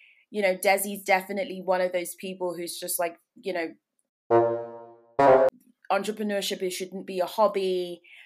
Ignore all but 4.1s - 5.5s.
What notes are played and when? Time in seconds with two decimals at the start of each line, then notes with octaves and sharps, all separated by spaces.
4.30 A#2
5.19 C#3
5.26 C3